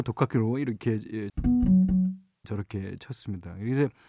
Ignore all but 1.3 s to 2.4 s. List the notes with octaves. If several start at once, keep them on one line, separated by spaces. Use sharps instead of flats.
C#4
B3
F3
F#3
F#3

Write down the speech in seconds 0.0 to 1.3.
독학으로 이렇게 예,